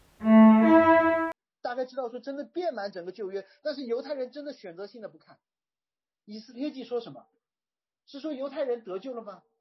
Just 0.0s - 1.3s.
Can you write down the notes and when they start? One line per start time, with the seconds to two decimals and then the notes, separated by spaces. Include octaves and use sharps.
0.24 A3
0.64 E4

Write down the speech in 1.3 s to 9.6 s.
大概知道说真的遍满整个旧约，但是犹太人真的选择性的不看。以斯帖记说什么？是说犹太人得救了吗？